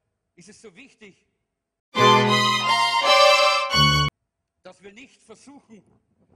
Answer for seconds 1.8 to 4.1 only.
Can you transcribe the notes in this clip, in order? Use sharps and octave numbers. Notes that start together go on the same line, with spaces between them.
B2 G#3 B4 A5 C6 D6
B5 C6 D#6
F5 A#5 C6
C#5 D5 G5 C6 D6 E6
D2 C#6 F#6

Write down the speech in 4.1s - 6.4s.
dass wir nicht versuchen,